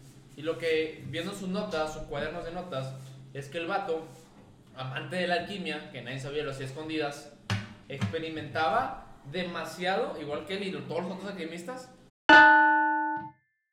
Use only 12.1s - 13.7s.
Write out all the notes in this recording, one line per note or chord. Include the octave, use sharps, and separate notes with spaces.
D#4 A5 F#6